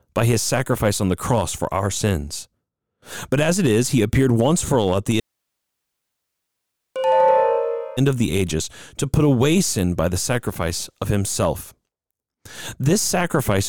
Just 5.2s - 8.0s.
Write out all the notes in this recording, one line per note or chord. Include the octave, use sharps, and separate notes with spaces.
C5
A5
D#5
C#5
A#4